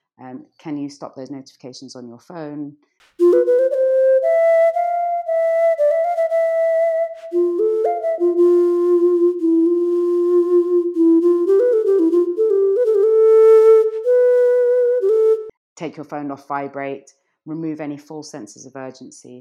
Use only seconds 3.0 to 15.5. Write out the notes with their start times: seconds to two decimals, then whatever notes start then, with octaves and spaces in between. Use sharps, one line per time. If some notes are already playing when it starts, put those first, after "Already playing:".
3.20 F4
3.33 B4
3.46 B4
3.59 C5
3.71 D5
3.74 C5
4.23 E5
4.74 F5
5.27 E5
5.78 D5
5.91 E5
6.04 F5
6.17 E5
6.30 E5
7.33 F4
7.59 A4
7.85 F5
8.02 E5
8.19 F4
8.37 F4
9.41 E4
9.66 F4
10.96 E4
11.21 F4
11.47 G4
11.60 B4
11.73 A4
11.86 G4
11.99 E4
12.12 F4
12.38 A4
12.50 G4
12.77 B4
12.86 A4
12.95 G4
13.03 A4
14.05 B4
15.02 G4
15.09 A4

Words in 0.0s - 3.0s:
Um, can you stop those notifications on your phone?